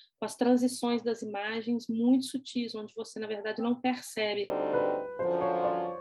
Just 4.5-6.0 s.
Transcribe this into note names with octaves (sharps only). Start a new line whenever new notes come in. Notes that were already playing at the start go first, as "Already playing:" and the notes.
Already playing: D2 D3 G3 C4 D#4
B4
F#2 D3 F3 C5
C#5
D5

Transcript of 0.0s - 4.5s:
com as transições das imagens muito sutis, onde você, na verdade, não percebe.